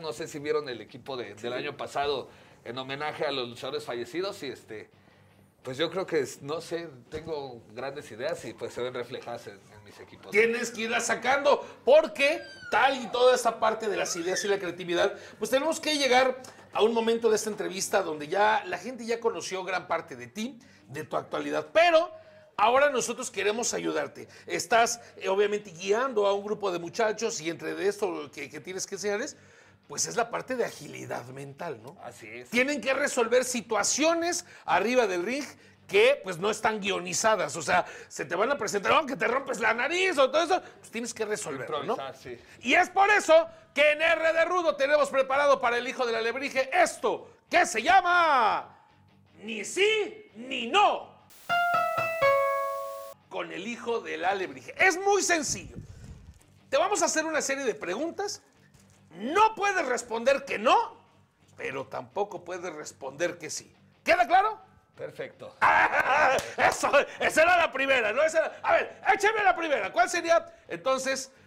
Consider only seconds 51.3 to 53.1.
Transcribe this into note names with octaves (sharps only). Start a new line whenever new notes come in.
F5 F6
E5 E6
E5 E6
C#5 C#6